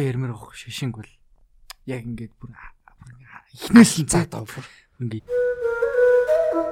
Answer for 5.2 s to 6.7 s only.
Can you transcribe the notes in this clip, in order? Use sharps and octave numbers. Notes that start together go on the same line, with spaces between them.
B4
A#4
C#5
B4
D#5
E5
D#5
E4